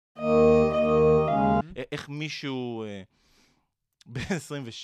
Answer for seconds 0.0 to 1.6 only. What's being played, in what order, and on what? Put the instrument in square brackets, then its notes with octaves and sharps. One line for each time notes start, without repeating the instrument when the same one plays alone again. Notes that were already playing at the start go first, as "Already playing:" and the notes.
[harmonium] D#2 D#3 A#3 [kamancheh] D#5
[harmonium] D#2 D#3 A#3 [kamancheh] D#5
[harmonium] D#2 C#3 G#3 C#4 [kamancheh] F5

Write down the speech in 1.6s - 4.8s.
איך מישהו אה, בן